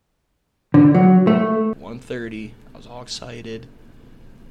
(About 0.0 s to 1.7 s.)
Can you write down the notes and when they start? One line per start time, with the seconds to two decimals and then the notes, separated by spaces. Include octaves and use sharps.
0.74 D3
0.95 F#3
1.27 A3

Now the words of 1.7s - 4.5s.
one thirty. I was all excited,